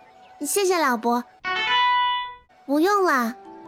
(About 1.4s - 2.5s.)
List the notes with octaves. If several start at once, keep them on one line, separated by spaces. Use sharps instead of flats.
F#4
A4
B4